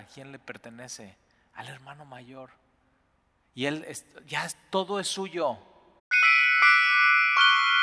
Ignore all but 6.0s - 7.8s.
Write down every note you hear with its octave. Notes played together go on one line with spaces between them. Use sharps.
F#6 C7 C#7 D#7
E6 B6 C7 D7 D#7
D6 F#6 B6 C7 D7
C#6 F6 F#6 G7